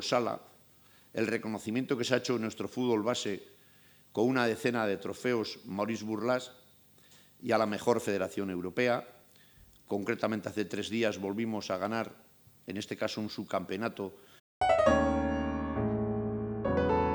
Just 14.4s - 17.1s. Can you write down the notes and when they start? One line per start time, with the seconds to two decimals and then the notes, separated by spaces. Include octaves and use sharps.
14.61 F#5
14.69 E5
14.79 D#5
14.86 D#2 D#3 A3 C#4 C#5
15.75 A1 A2 G#3
16.65 E1 E2 C#3 F#3 B3 C#5
16.77 B4
16.89 A4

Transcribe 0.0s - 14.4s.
sala, el reconocimiento que se ha hecho en nuestro fútbol base con una decena de trofeos Maurice Burlas y a la mejor federación europea. Concretamente, hace tres días volvimos a ganar, en este caso, un subcampeonato